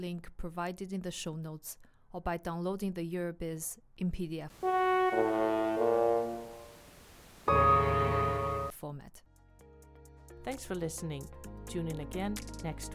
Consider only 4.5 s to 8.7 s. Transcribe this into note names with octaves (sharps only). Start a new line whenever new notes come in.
F#4
A2
A#2
D#2 A2 C#3 C#5 D#6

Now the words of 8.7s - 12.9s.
format. Thanks for listening. Tune in again next